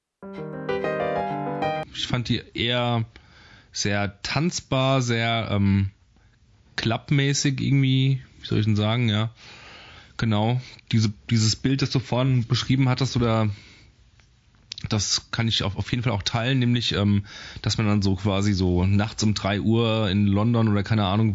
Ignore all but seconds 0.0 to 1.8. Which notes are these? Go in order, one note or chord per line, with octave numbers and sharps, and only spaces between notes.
G3
D#3
C4
G3 G4 B4
D#3 C5 D#5
B3 D5 F5
G3 F5 G#5
D3
B3
D#3 D#5 G5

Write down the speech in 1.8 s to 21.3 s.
Ich fand die eher sehr tanzbar, sehr ähm, klappmäßig irgendwie, wie soll ich denn sagen, ja. Genau, diese, dieses Bild, das du vorhin beschrieben hattest oder das kann ich auf, auf jeden Fall auch teilen, nämlich, ähm, dass man dann so quasi so nachts um drei Uhr in London oder keine Ahnung